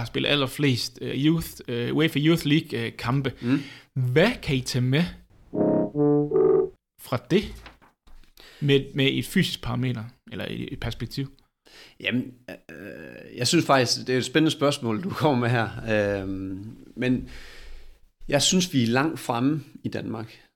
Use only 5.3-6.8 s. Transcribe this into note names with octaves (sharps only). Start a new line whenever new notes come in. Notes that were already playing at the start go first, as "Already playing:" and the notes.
A2 C#3 F3 G#3 B3 D#4
D3
E2 D#3 F#4 G4 A4